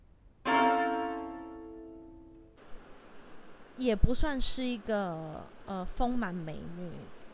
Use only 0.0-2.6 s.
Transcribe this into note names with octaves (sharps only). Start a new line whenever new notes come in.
C4 C#4 E4 A4 F5 A#5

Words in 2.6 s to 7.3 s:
也不算是一个呃丰满美女，